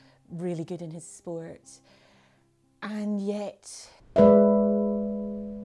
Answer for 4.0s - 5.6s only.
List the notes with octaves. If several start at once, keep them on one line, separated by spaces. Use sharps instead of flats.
G#3 B4 D5 E5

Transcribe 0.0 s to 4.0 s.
really good in his sport. And yet,